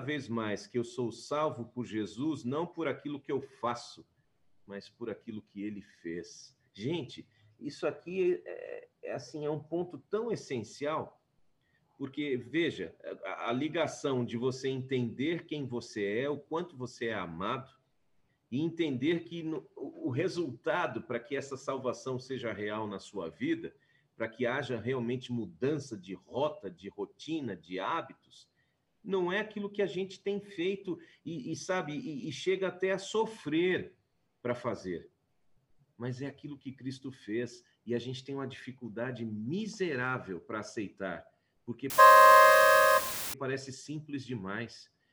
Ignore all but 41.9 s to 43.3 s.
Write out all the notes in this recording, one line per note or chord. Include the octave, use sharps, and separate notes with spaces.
C5 C#5 D#5 C6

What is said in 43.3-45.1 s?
parece simples demais.